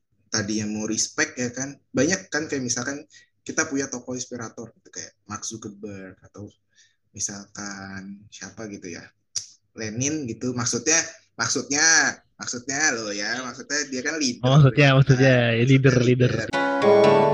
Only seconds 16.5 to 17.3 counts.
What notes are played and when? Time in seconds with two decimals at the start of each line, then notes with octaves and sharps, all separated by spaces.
16.53 C#4 F4 B4 F#5
16.82 A2 G3 G#3 C#6
17.04 D3 A3 B3